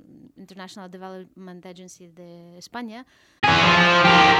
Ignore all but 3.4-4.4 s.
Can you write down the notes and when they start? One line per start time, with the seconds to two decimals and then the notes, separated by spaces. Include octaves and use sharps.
3.44 E3 G#4
3.64 F3
4.05 G4 A#4